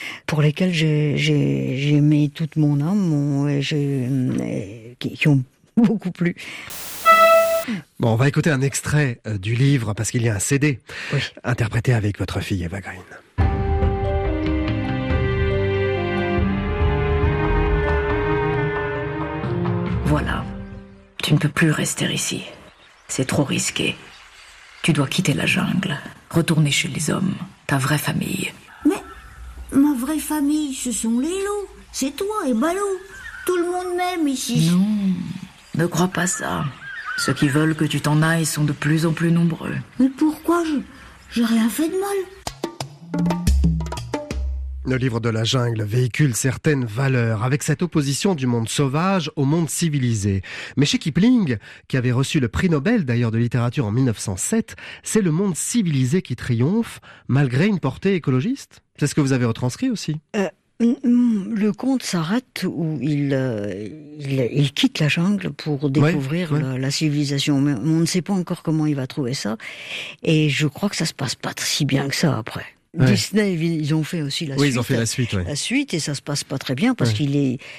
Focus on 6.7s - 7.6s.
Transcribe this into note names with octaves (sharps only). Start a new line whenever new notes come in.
E5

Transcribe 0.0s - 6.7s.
pour lesquelles j'ai mis toute mon âme, ont beaucoup plus.